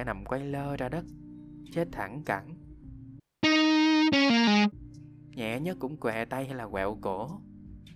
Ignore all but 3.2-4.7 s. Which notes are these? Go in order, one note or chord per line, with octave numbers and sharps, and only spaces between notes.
D#4
C#4
A#3
G#3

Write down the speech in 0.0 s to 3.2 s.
nằm quay lơ ra đất, Chết thẳng cẳng.